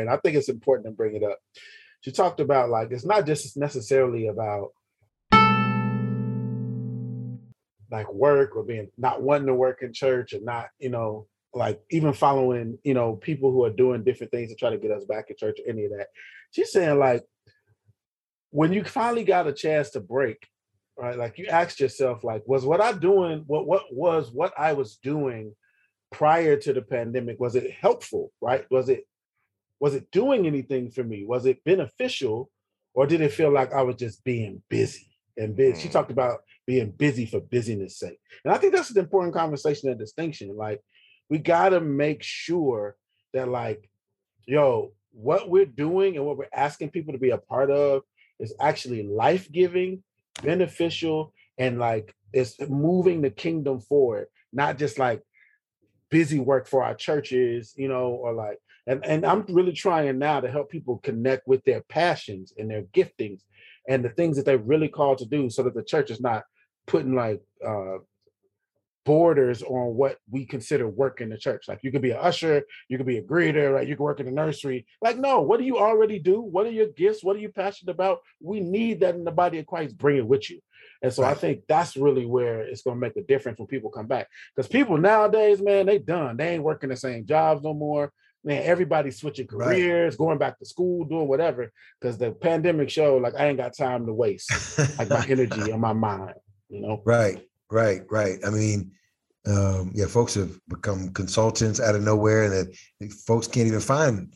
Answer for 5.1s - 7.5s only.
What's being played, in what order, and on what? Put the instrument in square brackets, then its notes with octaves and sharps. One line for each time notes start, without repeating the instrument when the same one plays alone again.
[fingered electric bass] B2 G3 G#3 [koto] A4